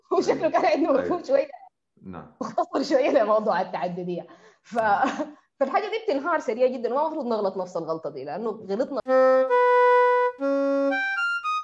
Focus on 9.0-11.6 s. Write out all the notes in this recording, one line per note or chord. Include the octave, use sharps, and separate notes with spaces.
C4
B4
C#4
G5
F6
D#6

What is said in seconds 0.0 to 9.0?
وشكله كان عنده مفهوم شوية. نعم. مختصر شوية لموضوع التعددية. ف فالحاجة دي بتنهار سريع جدا وما المفروض نغلط نفس الغلطة دي لأنه غلطنا